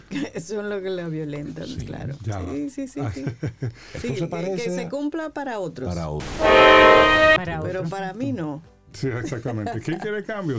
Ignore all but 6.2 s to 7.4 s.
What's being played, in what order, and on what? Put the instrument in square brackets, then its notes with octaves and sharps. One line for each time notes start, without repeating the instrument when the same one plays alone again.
[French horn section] D#2 D#3 A3 C4 D#4 D#5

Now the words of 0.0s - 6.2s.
Eso es lo que la violentan, Sí, claro. Sí, sí, sí. sí. Sí, se que- parece que, a- se cumpla para otros. para otro.